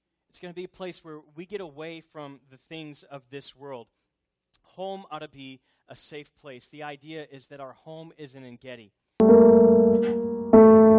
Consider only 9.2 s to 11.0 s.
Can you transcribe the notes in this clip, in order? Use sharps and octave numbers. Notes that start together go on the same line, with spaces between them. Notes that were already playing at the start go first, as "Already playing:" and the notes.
Already playing: G3 A3
A#3
A3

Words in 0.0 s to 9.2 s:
It's going to be a place where we get away from the things of this world. Home ought to be a safe place. The idea is that our home is an Engedi.